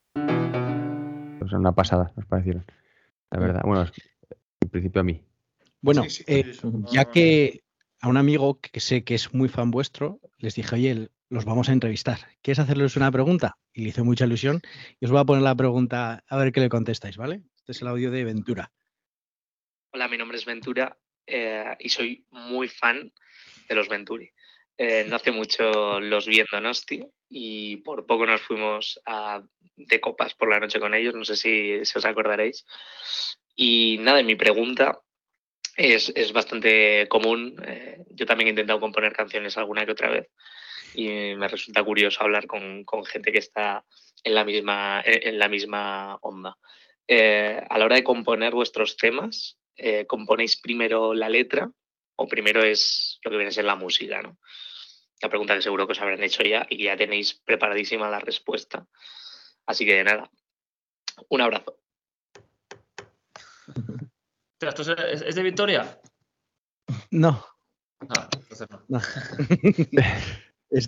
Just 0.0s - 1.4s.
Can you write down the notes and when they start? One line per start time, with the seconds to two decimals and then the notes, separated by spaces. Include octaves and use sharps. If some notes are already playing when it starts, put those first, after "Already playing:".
0.16 D3
0.28 B2 E3
0.54 B2
0.67 D3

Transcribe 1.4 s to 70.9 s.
o sea, una pasada, nos parecieron. La Mm. verdad, bueno, en principio a mí. Bueno, Sí, sí, eh, ya que a un amigo que sé que es muy fan vuestro, les dije, oye, los vamos a entrevistar. ¿Quieres hacerles una pregunta? Y le hizo mucha ilusión. Y os voy a poner la pregunta a ver qué le contestáis, ¿vale? Este es el audio de Ventura. Hola, mi nombre es Ventura eh, y soy muy fan de los Venturi. Eh, no hace mucho los vi en Donosti y por poco nos fuimos a- de copas por la noche con ellos, no sé si, si os acordaréis. Y nada, mi pregunta es, es bastante común. eh, yo también he intentado componer canciones alguna que otra vez y me resulta curioso hablar con, con gente que está en la misma, en en la misma onda. Eh, a la hora de componer vuestros temas, eh, ¿componéis primero la letra o primero es lo que viene a ser la música? ¿no? La pregunta que seguro que os habrán hecho ya y que ya tenéis preparadísima la respuesta. Así que nada, un abrazo. Hostia, ¿Esto es, de Victoria? No, Ah, entonces no. no. es